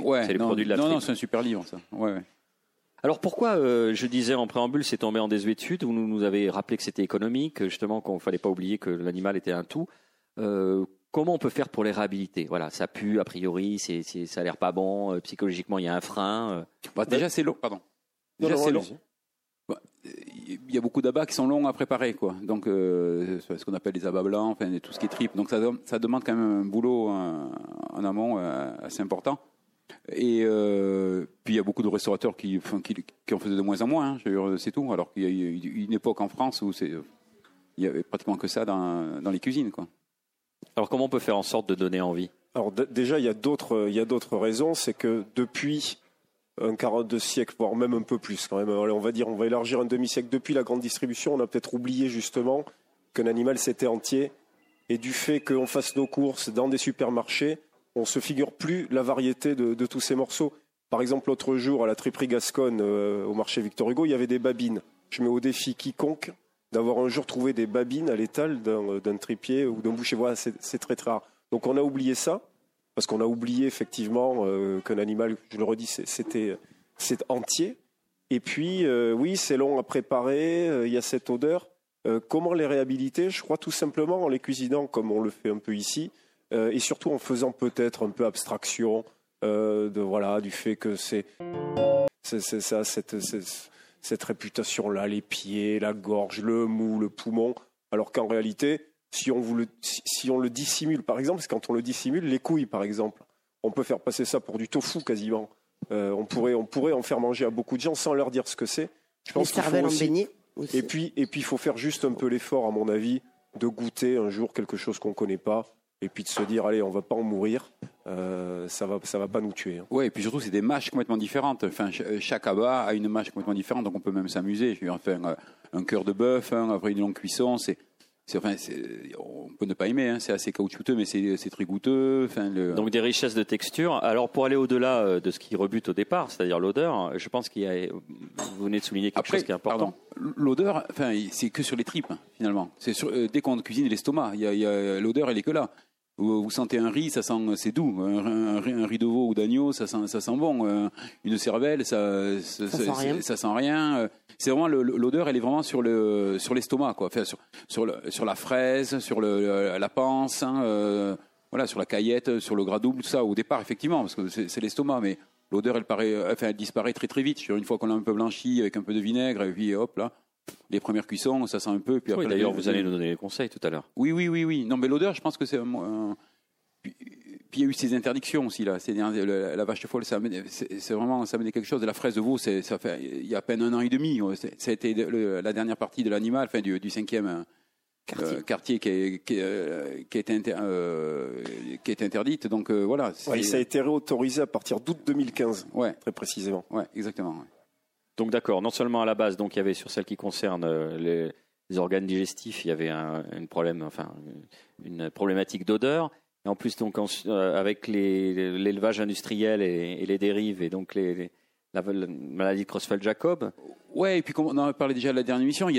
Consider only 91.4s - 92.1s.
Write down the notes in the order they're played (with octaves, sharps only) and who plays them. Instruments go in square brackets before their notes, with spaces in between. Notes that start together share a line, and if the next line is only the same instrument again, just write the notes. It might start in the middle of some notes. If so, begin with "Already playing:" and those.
Already playing: [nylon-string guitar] F3
D3
C#4 F5